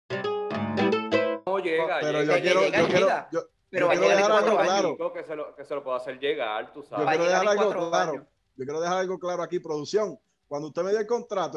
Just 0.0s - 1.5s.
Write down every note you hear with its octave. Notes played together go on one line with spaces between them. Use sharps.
C3 G3
G#4
D2 G#2
G3 B3 E4
A4
E4 B4 C5